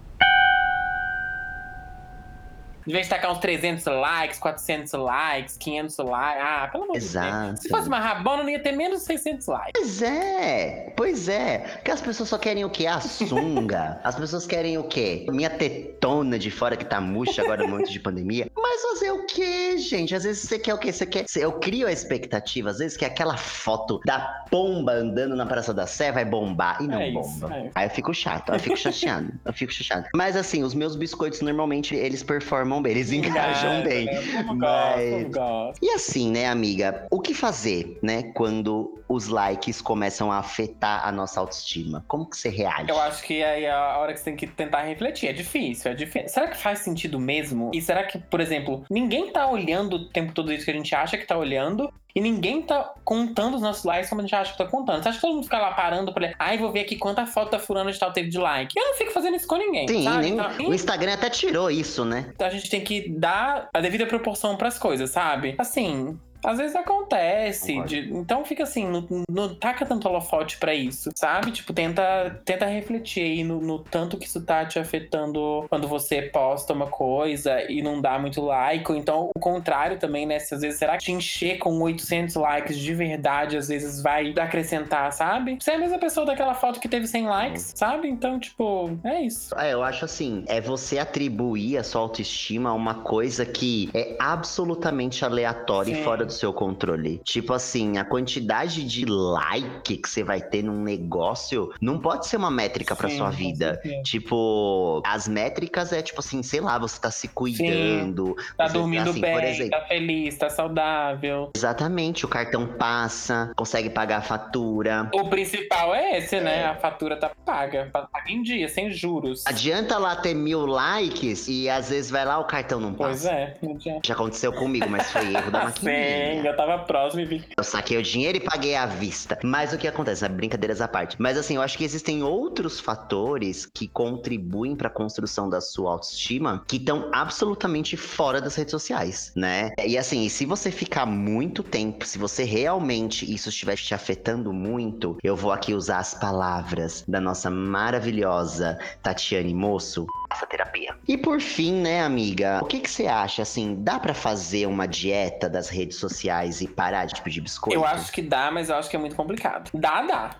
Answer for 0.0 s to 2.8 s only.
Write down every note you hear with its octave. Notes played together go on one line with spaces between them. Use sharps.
F#5 G5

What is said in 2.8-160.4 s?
De vez de tacar uns 300 likes, 400 likes, 500 likes. Ah, pelo amor de Exato. Deus. Se fosse uma rabona, não ia ter menos de 600 likes. Pois é, pois é. Porque as pessoas só querem o quê? A sunga. as pessoas querem o quê? Minha tetona de fora que tá murcha agora muito de pandemia. Mas fazer o quê, gente? Às vezes você quer o quê? Você quer. Eu crio a expectativa, às vezes, que aquela foto da pomba andando na Praça da Sé vai bombar. E não É isso, bomba. é. Aí eu fico chato, eu fico chateado. eu fico chateado. Mas assim, os meus biscoitos normalmente eles performam bem, eles engajam bem. Eu gosto, Mas- eu gosto. E assim, né, amiga? O que fazer, né, quando os likes começam a afetar a nossa autoestima? Como que você reage? Eu acho que aí é a hora que você tem que tentar refletir. É difícil, é difícil. Será que faz sentido mesmo? E será que, por exemplo, ninguém tá olhando o tempo todo isso que a gente acha que tá olhando? E ninguém tá contando os nossos likes como a gente acha que tá contando. Você acha que todo mundo fica lá parando pra. Ai, vou ver aqui quanta foto da fulana de tal teve de like. Eu não fico fazendo isso com ninguém. Sim, sabe? nem- Então, o Instagram até tirou isso, né? então a gente tem que dar a devida proporção pras coisas, sabe? Assim, Às vezes acontece. De- então fica assim, não, não taca tanto holofote pra isso, sabe? Tipo, tenta, tenta refletir aí no, no tanto que isso tá te afetando quando você posta uma coisa e não dá muito like. Ou então o contrário também, né? Se às vezes, será que te encher com 800 likes de verdade, às vezes vai acrescentar, sabe? Você é a mesma pessoa daquela foto que teve 100 likes, sabe? Então, tipo, é isso. É, eu acho assim, é você atribuir a sua autoestima a uma coisa que é absolutamente aleatória Sim. e fora do seu controle. Tipo assim, a quantidade de like que você vai ter num negócio não pode ser uma métrica pra Sim, sua vida. Tipo, as métricas é tipo assim, sei lá, você tá se cuidando. Tá você- dormindo assim, bem, exemplo, tá feliz, tá saudável. exatamente, o cartão passa, consegue pagar a fatura. O principal é esse, né? A fatura tá paga. Paga em dia, sem juros. Adianta lá ter mil likes e às vezes vai lá o cartão não Pois passa. é, não adianta. Já aconteceu comigo, mas foi erro da Eu tava próximo e vi. Eu saquei o dinheiro e paguei à vista. Mas o que acontece? né? Brincadeiras à parte. Mas assim, eu acho que existem outros fatores que contribuem pra construção da sua autoestima que estão absolutamente fora das redes sociais, né? E assim, se você ficar muito tempo, se você realmente isso estiver te afetando muito, eu vou aqui usar as palavras da nossa maravilhosa Tatiane Moço. Faça terapia. E por fim, né, amiga? O que que você acha? Assim, dá pra fazer uma dieta das redes sociais e parar de de biscoito? Eu acho que dá, mas eu acho que é muito complicado. Dá, dá.